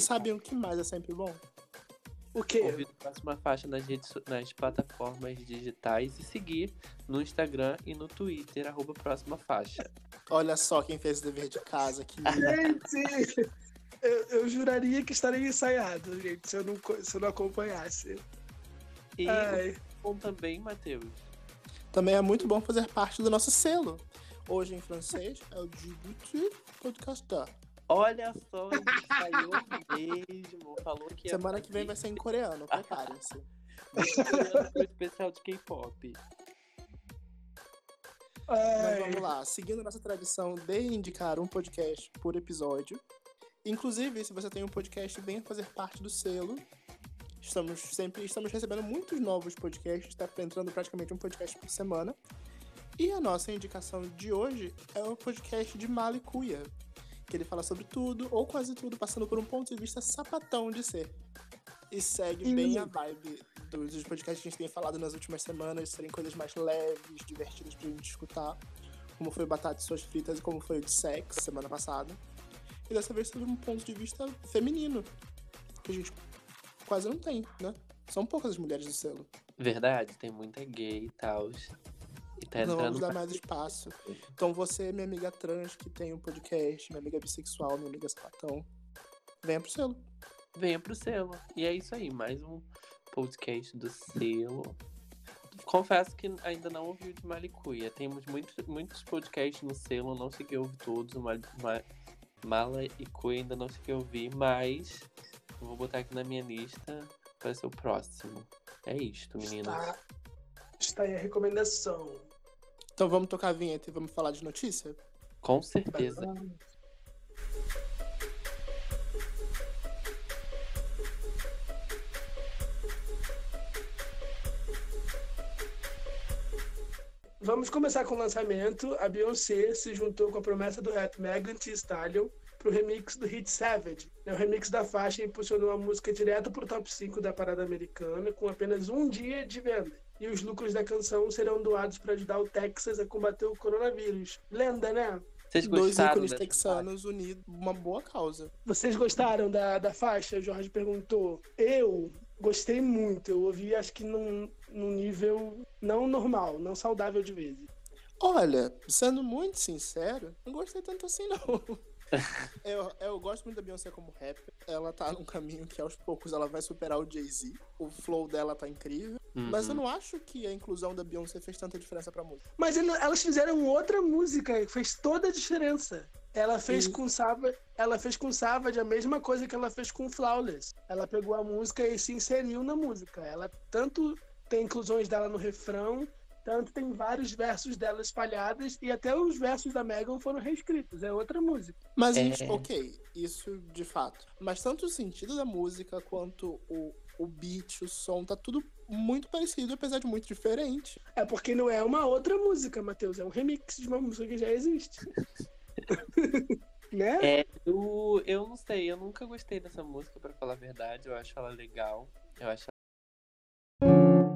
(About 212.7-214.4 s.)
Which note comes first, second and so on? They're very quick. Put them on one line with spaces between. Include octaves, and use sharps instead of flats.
C#4 F3 D3